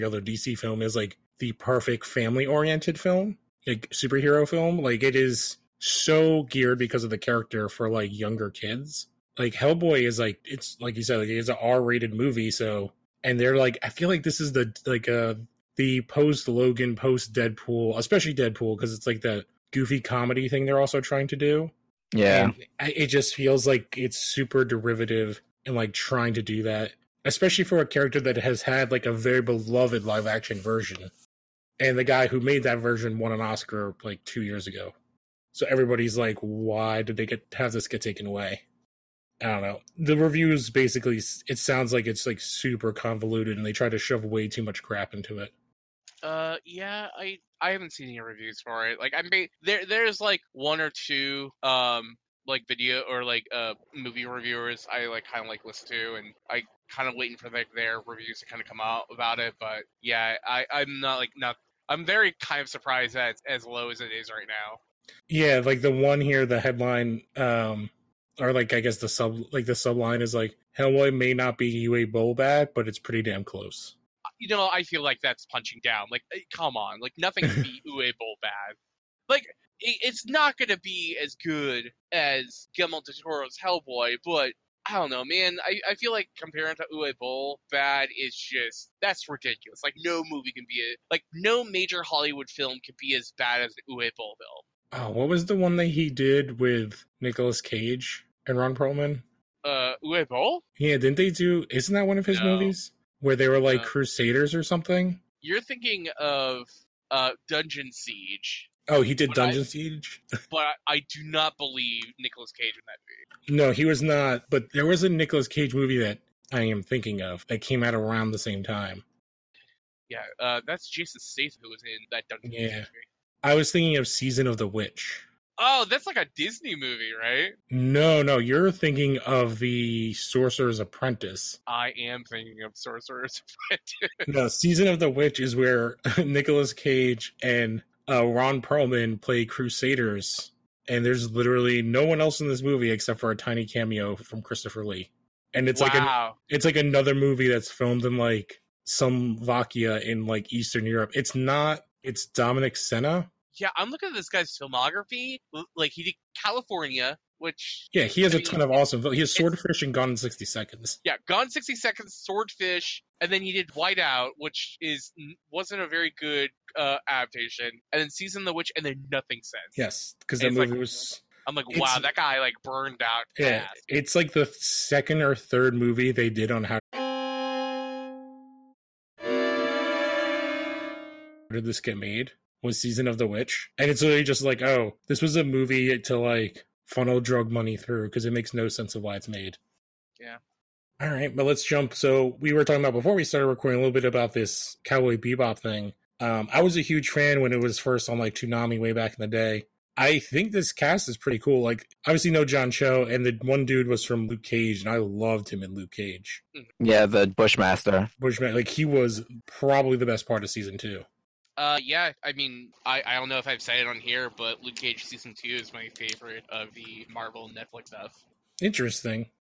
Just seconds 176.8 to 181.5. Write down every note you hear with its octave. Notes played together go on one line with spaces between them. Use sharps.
C4 G#5
C4 C#4 E4 F#4 A#4 D5
D#4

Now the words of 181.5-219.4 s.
did this get made was Season of the Witch, and it's literally just like, oh, this was a movie to like funnel drug money through because it makes no sense of why it's made. Yeah. All right, but let's jump. So we were talking about before we started recording a little bit about this Cowboy Bebop thing. Um, I was a huge fan when it was first on like Toonami way back in the day. I think this cast is pretty cool. Like, obviously, no John Cho, and the one dude was from Luke Cage, and I loved him in Luke Cage. Yeah, the Bushmaster. Bushman, like, he was probably the best part of season two. Uh, yeah, I mean, I, I don't know if I've said it on here, but Luke Cage season two is my favorite of the Marvel Netflix stuff. Interesting.